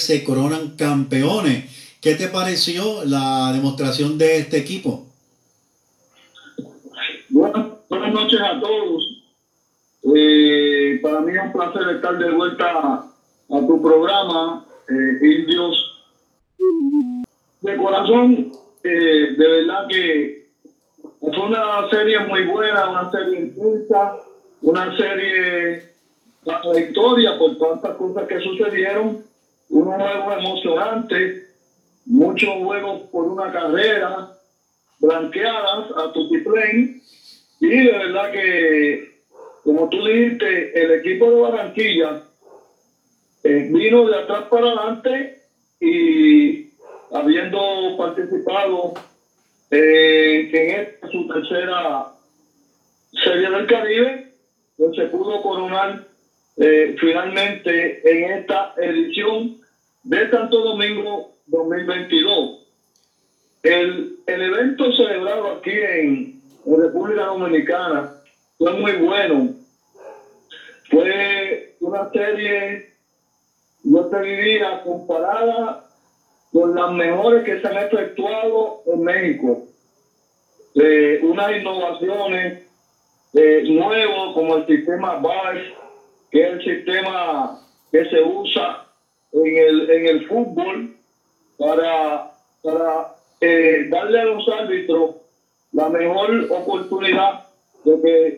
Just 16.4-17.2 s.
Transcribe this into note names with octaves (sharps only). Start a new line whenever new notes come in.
F#4
E4
C#4
D4
B3